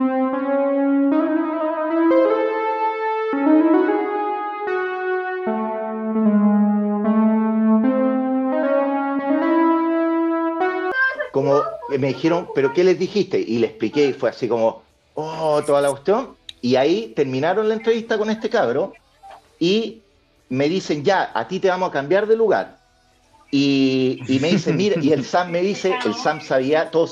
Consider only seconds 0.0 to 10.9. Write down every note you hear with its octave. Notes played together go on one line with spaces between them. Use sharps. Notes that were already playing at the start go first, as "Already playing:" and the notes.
Already playing: C4
C#4
D#4
E4
D#4
E4
D#4
E4
D#4
E4
D#4
E4
C5
G#4
A4
C#4
D#4
E4
F#4
G#4
F#4
A3
A3
G#3
A3
C4
D#4
C#4
C#4
D#4
E4
F#4